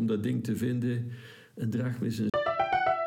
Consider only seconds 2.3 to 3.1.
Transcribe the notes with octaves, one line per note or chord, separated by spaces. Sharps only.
D5
E5
G5
F#5
E5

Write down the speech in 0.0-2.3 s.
om dat ding te vinden. Een drachme is een